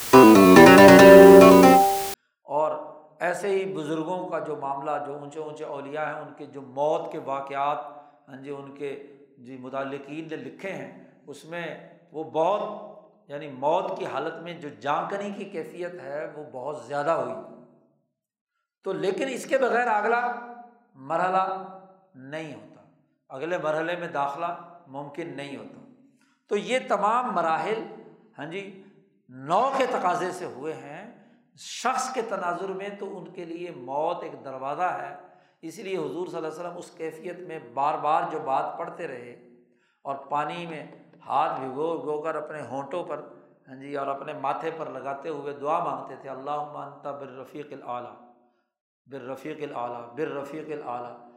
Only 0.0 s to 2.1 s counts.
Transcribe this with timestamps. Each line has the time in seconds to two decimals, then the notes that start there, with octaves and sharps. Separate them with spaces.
0.13 C3 B3
0.24 A2
0.35 G2 A3
0.45 F#2
0.56 E2 G3
0.66 F#2 F#3
0.78 G2 G3
0.88 F#2 F#3
0.99 F#2 G3
1.41 A3
1.51 B3
1.63 C4